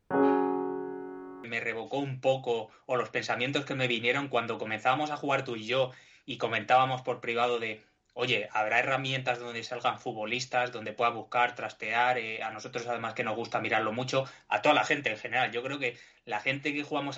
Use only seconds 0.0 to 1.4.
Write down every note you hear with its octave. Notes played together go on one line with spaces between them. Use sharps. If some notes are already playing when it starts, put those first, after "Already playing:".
F#3 C#4 G#4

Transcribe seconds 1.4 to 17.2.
me revocó un poco o los pensamientos que me vinieron cuando comenzábamos a jugar tú y yo y comentábamos por privado de, oye, habrá herramientas donde salgan futbolistas, donde pueda buscar, trastear, eh, a nosotros además que nos gusta mirarlo mucho, a toda la gente en general. Yo creo que la gente que jugamos